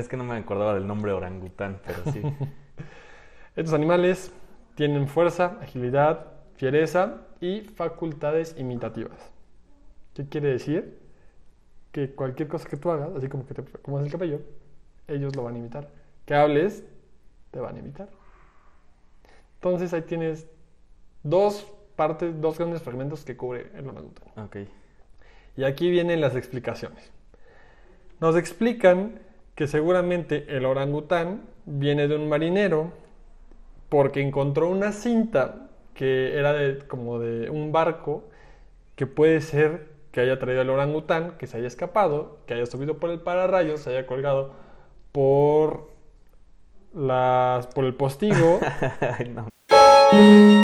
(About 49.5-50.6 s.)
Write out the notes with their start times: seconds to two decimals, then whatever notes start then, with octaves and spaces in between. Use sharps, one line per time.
49.71 A4 C#5 G#5
50.12 G#3 A#5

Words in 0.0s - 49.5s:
Es que no me acordaba del nombre orangután, pero sí. Estos animales tienen fuerza, agilidad, fiereza y facultades imitativas. ¿Qué quiere decir? Que cualquier cosa que tú hagas, así como que te acomodas el cabello, ellos lo van a imitar. Que hables, te van a imitar. Entonces ahí tienes dos partes, dos grandes fragmentos que cubre el orangután. Ok. Y aquí vienen las explicaciones. Nos explican que seguramente el orangután viene de un marinero porque encontró una cinta que era de, como de un barco que puede ser que haya traído el orangután, que se haya escapado, que haya subido por el pararrayos, se haya colgado por las por el postigo, no.